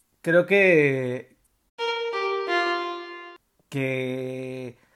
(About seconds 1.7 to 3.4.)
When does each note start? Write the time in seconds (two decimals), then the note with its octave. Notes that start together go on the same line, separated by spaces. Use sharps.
1.79 A#4
2.13 G4
2.48 F4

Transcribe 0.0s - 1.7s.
creo que,